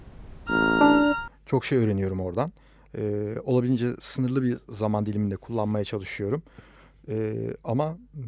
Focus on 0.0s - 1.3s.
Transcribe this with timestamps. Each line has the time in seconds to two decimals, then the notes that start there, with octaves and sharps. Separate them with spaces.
0.49 A1 A#5 F6
0.81 D4